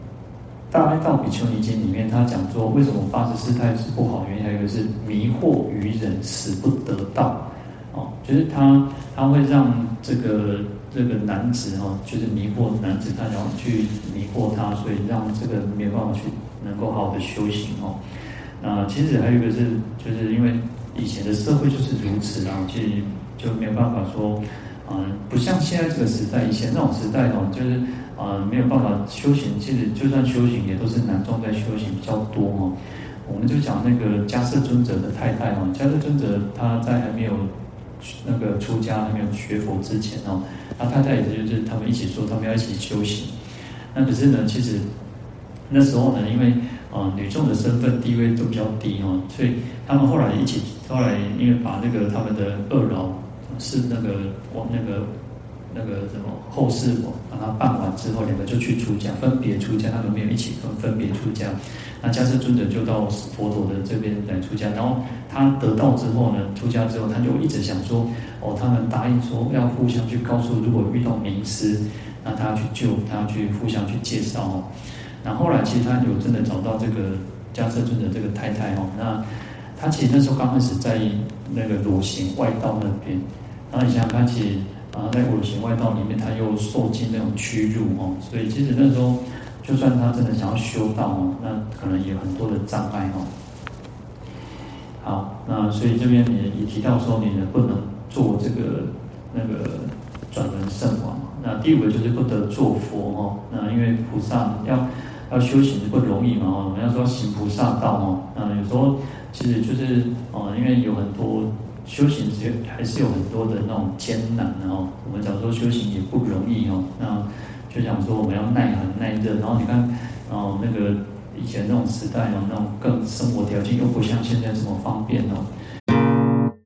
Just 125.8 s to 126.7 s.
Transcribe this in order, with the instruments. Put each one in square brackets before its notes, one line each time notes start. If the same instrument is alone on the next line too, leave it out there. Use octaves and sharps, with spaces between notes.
[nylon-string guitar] A#2 C#3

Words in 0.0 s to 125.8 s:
《大爱道比丘尼经》里面，他讲说，为什么八十四态是不好？原因还有一个是迷惑愚人，使不得道。哦，就是他他会让这个这个男子哈，就是迷惑男子，他然后去迷惑他，所以让这个没有办法去能够好好的修行哦。那其实还有一个是，就是因为以前的社会就是如此啊，其实就没有办法说，嗯，不像现在这个时代，以前那种时代哦，就是啊没有办法修行，其实就算修行也都是男众在修行比较多哦。我们就讲那个迦叶尊者的太太哦，迦叶尊者他在还没有。那个出家还没有学佛之前哦，他太太也就是他们一起说，他们要一起修行。那可是呢，其实那时候呢，因为啊、呃、女众的身份地位都比较低哦，所以他们后来一起，后来因为把那个他们的二老是那个我那个。那个什么后事，我把它办完之后，两个就去出家，分别出家，他们没有一起分分别出家。那迦叶尊者就到佛陀的这边来出家，然后他得道之后呢，出家之后他就一直想说，哦，他们答应说要互相去告诉，如果遇到名师，那他要去救，他要去互相去介绍哦。那后来其实他有真的找到这个迦叶尊者这个太太哦，那他其实那时候刚开始在那个裸行外道那边，然后你想想看，其实。然后在五行外道里面，他又受尽那种屈辱哦，所以其实那时候，就算他真的想要修道哦，那可能也有很多的障碍哦。好，那所以这边也也提到说，你呢不能做这个那个转轮圣王。那第五个就是不得做佛哦。那因为菩萨要要修行不容易嘛哦，我们要说行菩萨道哦。那有时候其实就是哦，因为有很多。修行是还是有很多的那种艰难哦。我们讲说修行也不容易哦。那就想说我们要耐寒耐热，然后你看哦，那个以前那种时代哦，那种更生活条件又不像现在这么方便哦，